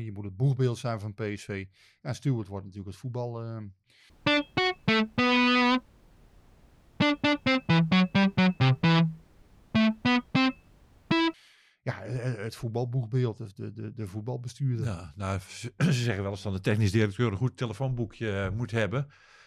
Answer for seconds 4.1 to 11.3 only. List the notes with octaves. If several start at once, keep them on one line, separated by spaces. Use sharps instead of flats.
D4
F#4
A3
B3
D4
D4
C4
E3
F#3
G3
F#3
C3
E3
A3
B3
C4
E4